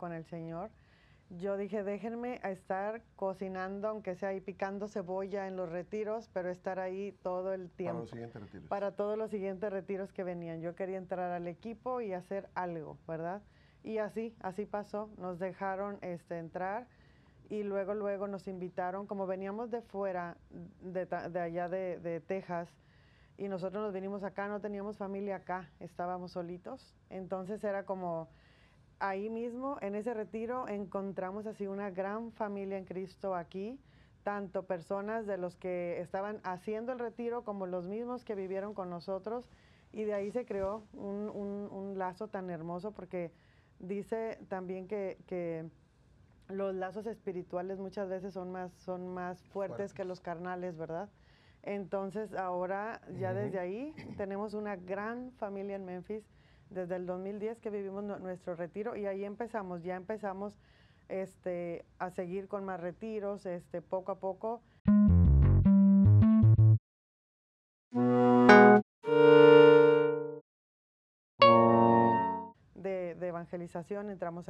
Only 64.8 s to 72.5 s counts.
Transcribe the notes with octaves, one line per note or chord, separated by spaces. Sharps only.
G#3
F2
C#2
F#1
G3
G#2
A3
A2
A2
B2 B3
G#3 G#4 F#5
D3 A#4
F#2 A#2 A3 C#5 A#5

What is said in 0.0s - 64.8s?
con el Señor, yo dije, déjenme estar cocinando, aunque sea ahí picando cebolla en los retiros, pero estar ahí todo el tiempo. Para los siguientes retiros. Para todos los siguientes retiros que venían. Yo quería entrar al equipo y hacer algo, ¿verdad? Y así, así pasó. Nos dejaron este, entrar y luego, luego nos invitaron, como veníamos de fuera, de, allá de, Texas, y nosotros nos vinimos acá, no teníamos familia acá, estábamos solitos. Entonces era como ahí mismo, en ese retiro, encontramos así una gran familia en Cristo aquí, tanto personas de los que estaban haciendo el retiro como los mismos que vivieron con nosotros. Y de ahí se creó un, un, lazo tan hermoso porque dice también que los lazos espirituales muchas veces son más, son más fuertes, que los carnales, ¿verdad? Entonces ahora ya desde ahí tenemos una gran familia en Memphis. Desde el 2010 que vivimos nuestro retiro y ahí empezamos, ya empezamos este, a seguir con más retiros, este, poco a poco